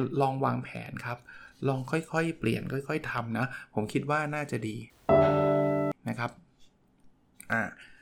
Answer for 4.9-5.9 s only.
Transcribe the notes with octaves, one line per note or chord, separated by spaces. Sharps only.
D3 G3 D4 E5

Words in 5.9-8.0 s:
นะครับอ่า